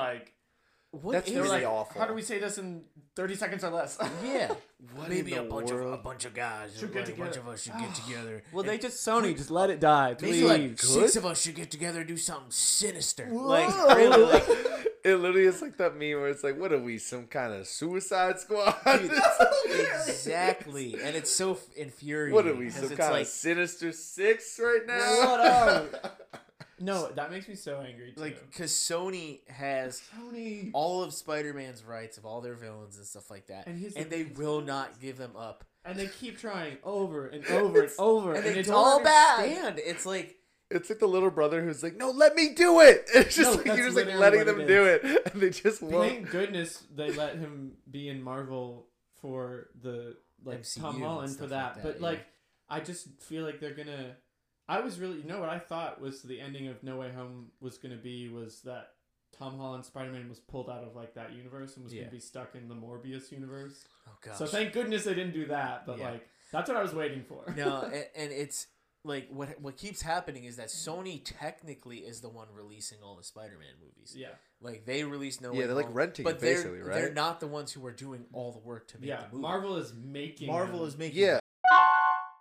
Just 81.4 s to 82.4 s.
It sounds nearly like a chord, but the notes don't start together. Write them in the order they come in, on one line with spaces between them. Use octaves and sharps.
F#5 F#6 C6 C#6 A5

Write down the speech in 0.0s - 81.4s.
Like, What That's is really like, awful. "How do we say this in 30 seconds or less?" Yeah. What Maybe in a the bunch of a bunch of guys, Should like, get a bunch of us should get together. Well, they just Sony just let it die. maybe Please. like six Good? of us should get together and do something sinister. Whoa. Like really, like It literally is like that meme where it's like, what are we, some kind of suicide squad? exactly, and it's so infuriating. what are we, 'cause some kind like, of sinister six right now? What up? No, that makes me so angry. Too. like because Sony has Tony. all of Spider-Man's rights of all their villains and stuff like that, And and, the- they will not give them up. And they keep trying over and over and over, And and, it's don't all bad. understand. It's like It's like the little brother who's like, no, let me do it. It's just No, like that's you're just like letting them it do it, and they just won't. Thank goodness they let him be in Marvel for the like MCU Tom and Holland stuff for like that. that, but yeah. like, I just feel like they're gonna. I was really, you know, what I thought was the ending of No Way Home was gonna be was that Tom Holland Spider Man was pulled out of like that universe and was Yeah. gonna be stuck in the Morbius universe. oh gosh. So thank goodness they didn't do that. But Yeah. like, that's what I was waiting for. no, and, and it's like what what keeps happening is that Sony technically is the one releasing all the Spider-Man movies. yeah, Like they release no. Yeah, they're like renting but it they're right? they're not the ones who are doing all the work to make yeah. the movie. Marvel is making. Marvel them. is making Yeah.